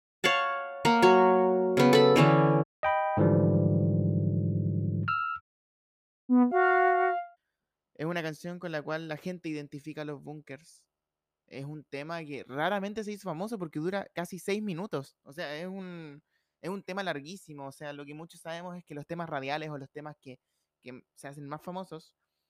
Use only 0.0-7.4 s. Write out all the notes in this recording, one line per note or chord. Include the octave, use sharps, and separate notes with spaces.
C#5 F5 F#5 A5
A#3 A#4 F#5
F#3 F#4 C#5
C#3 B3
A4 B5
D3 E3 C#4 D4
D#5 G5 B5
G#2 D3 E3 F3 G3
E6 F6
B3
F#4 F5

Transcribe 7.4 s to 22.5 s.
es una canción con la cual la gente identifica a los bunkers es un tema que raramente se hizo famoso porque dura casi seis minutos. O sea, es un, es un tema larguísimo. O sea, lo que muchos sabemos es que los temas radiales o los temas que, que se hacen más famosos